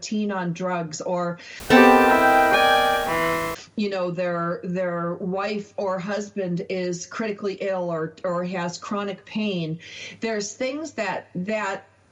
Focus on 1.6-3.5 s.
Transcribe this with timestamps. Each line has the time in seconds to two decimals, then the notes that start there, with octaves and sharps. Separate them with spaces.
1.70 B3 C4 G4 A4 A#4 D#5 G5 A5
2.09 E4
2.52 D5 G#5
3.06 E3 C6